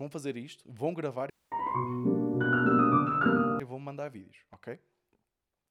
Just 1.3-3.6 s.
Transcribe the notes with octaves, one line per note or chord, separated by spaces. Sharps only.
A#5
B5
C6
B2 C#6
G3 A#3 D4
B2
F#6
F6
G3 A#3 D4 E6
D#6
D3 D6
E6
G3 A#3 F6
D#6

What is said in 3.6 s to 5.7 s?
e vão mandar vídeos, ok?